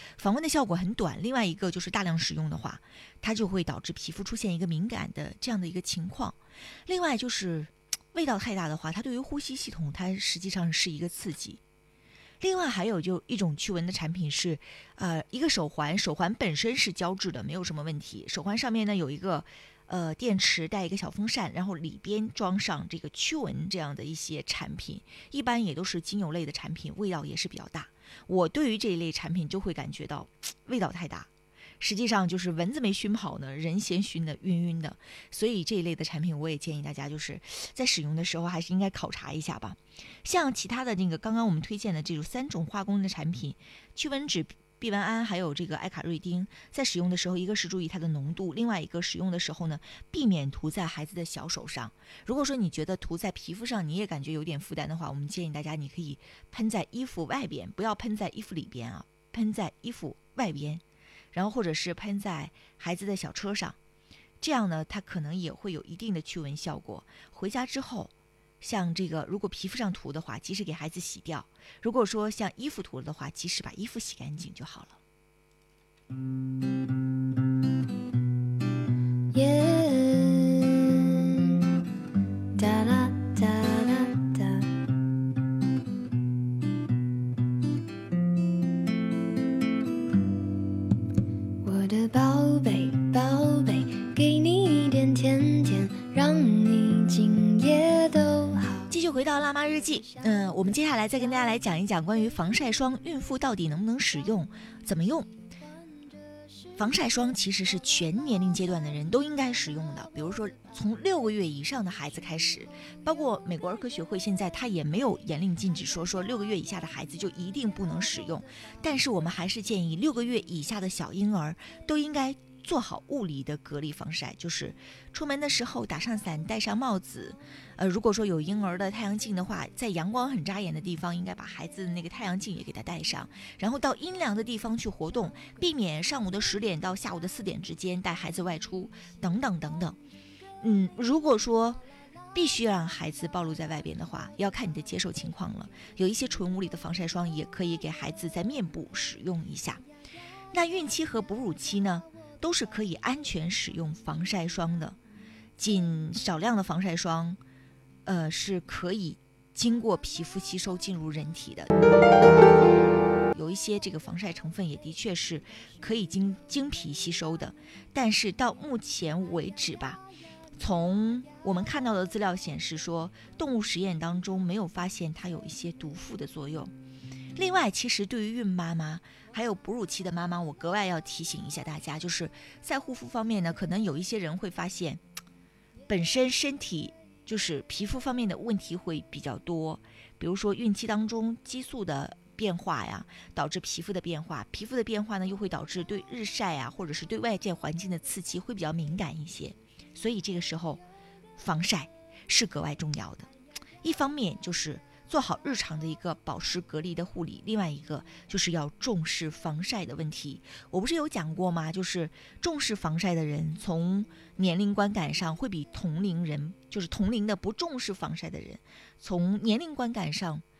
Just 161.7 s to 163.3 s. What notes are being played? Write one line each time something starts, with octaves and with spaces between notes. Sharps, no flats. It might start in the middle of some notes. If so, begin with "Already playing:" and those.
Already playing: F2 E3 G3 A4
A#4
D5
F5
G5
E2 E3 G3 A#4
A4
G4
F4